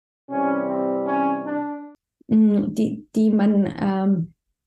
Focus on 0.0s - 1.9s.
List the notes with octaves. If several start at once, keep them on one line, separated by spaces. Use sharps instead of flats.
C3 E3 G3 C#4
C4
C#4
D4